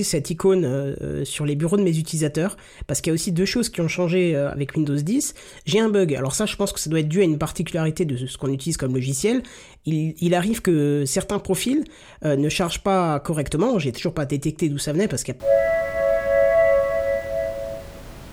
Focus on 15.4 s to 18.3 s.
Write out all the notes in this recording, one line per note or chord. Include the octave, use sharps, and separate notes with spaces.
C#5 E5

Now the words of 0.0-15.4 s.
cette icône euh, sur les bureaux de mes utilisateurs, parce qu'il y a aussi deux choses qui ont changé avec Windows 10. J'ai un bug, alors ça je pense que ça doit être dû à une particularité de ce qu'on utilise comme logiciel. Il, arrive que certains profils ne chargent pas correctement, j'ai toujours pas détecté d'où ça venait, parce qu'il n'y a